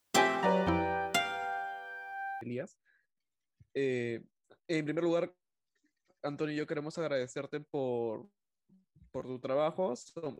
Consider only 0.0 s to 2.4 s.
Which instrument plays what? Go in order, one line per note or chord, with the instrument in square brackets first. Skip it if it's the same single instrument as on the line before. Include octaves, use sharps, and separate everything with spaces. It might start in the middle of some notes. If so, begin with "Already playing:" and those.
[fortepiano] A#1 A3 C4 [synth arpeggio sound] F4 G5 G#5 [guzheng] G4 E5
[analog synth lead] F#3 [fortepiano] B4 D5 A#5
[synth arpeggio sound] F2 F3 E4 [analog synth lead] G5
[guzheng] F5 [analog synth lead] G5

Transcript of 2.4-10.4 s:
Elías. En primer lugar, Antonio y yo queremos agradecerte por, por tu trabajo.